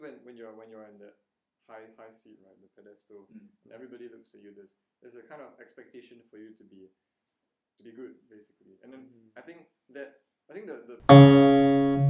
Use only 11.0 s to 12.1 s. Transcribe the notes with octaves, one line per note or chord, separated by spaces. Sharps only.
C#3